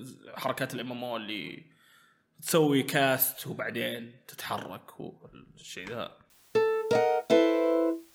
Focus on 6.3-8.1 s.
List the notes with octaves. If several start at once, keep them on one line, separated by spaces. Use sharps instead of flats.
A4
A#4 D#5 F#5
E4 A4 B4 C5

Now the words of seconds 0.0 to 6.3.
حركات ال MMO اللي تسوي cast وبعدين تتحرك والشيء ذا.